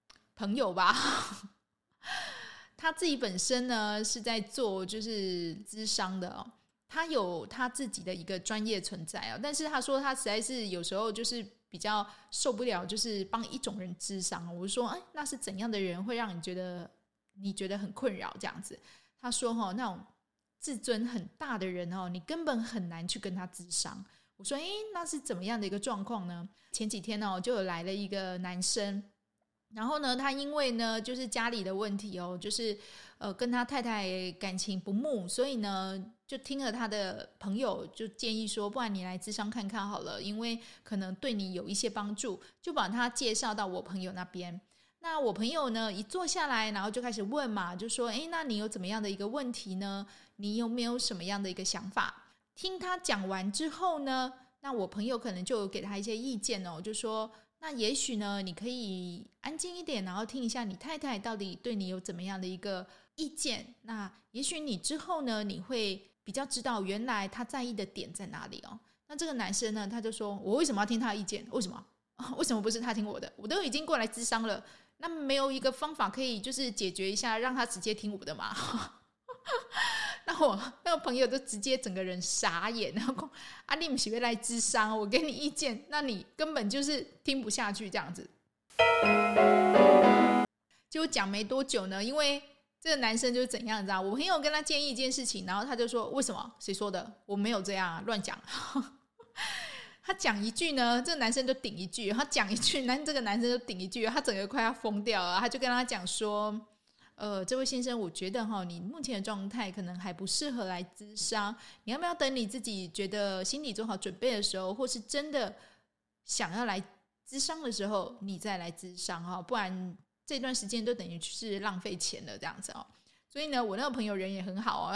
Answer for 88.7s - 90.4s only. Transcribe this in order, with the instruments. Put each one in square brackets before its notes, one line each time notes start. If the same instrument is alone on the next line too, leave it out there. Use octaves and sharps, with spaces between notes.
[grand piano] A#4 E5 B6 D#7 G7
G#3 F5 E6 D#7
G#3 C#4 F#4 E5 F5
F#3 G3 B3 D4 F#4 G#4
G#3 B3 E4